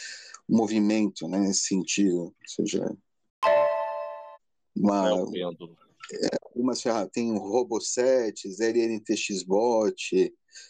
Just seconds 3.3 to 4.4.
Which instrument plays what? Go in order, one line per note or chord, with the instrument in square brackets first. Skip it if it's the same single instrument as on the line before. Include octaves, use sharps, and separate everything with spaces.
[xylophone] D5 E5 A5 C6